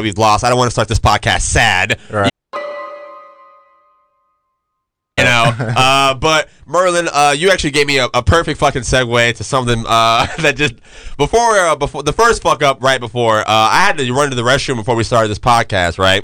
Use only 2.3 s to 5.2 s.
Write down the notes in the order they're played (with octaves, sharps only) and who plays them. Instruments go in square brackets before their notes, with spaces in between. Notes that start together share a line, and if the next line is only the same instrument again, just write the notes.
[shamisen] C#5 D5 [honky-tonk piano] C6 D#6 B6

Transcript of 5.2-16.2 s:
you know. uh, but Merland, uh, you actually gave me a, a perfect fucking segue to something uh, that just before uh, before the first fuck up right before uh, I had to run to the restroom before we started this podcast, right?